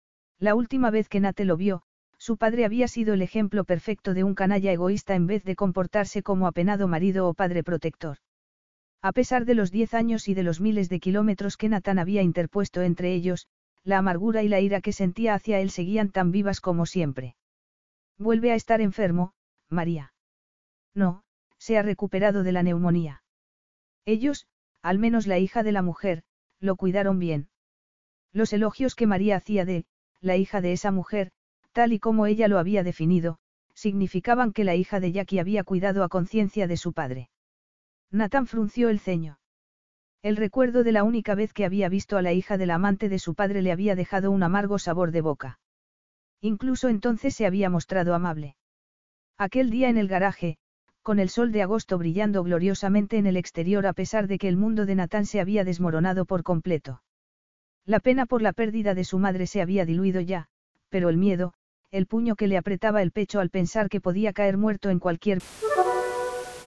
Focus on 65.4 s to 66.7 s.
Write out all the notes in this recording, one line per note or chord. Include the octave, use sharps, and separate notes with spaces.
A4
D5
F#4
B4